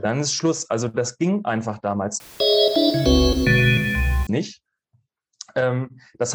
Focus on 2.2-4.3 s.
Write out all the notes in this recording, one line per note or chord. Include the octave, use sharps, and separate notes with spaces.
G#4 C#5 D#5 E5
D4 E4 E5
C#3
F#1 C#2 C4 F#4 B4
B2 D3 G#3
C2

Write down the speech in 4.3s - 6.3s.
nicht. Ähm, das